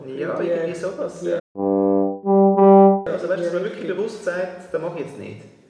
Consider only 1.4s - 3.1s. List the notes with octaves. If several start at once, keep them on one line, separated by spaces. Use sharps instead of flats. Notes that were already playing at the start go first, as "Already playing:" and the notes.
G2
G3
G3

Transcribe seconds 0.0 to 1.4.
Ja, irgendwie sowas. Ja.